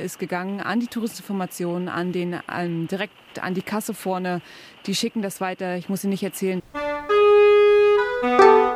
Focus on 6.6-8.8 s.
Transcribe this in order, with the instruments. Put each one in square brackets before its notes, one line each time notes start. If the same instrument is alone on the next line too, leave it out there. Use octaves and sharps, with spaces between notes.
[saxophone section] D4
G#4
B4
B3
[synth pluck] G4 A4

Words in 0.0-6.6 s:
ist gegangen an die Touristinformation, an den, an, direkt an die Kasse vorne. Die schicken das weiter. Ich muss Ihnen nicht erzählen,